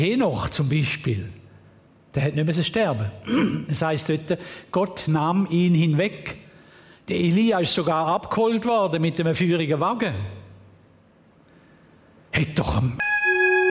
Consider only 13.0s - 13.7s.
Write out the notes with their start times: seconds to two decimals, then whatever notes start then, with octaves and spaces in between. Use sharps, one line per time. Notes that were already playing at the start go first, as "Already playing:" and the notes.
Already playing: G#5
13.25 F#4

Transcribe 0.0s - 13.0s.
Henoch zum Beispiel, der hat nicht mehr sterben. Das heißt dort, Gott nahm ihn hinweg. Der Elia ist sogar abgeholt worden mit einem feurigen Wagen. Hätte doch